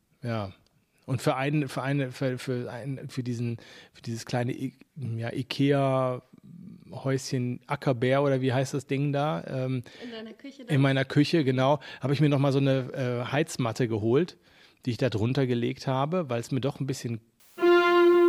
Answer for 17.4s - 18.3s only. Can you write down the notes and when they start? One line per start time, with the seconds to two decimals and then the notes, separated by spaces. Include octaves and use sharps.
17.60 F4